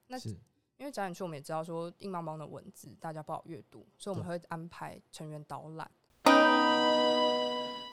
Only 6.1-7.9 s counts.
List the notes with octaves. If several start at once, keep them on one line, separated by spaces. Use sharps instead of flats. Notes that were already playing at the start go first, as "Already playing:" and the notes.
B3 C#4 D#4 B4 D#5 G5 B5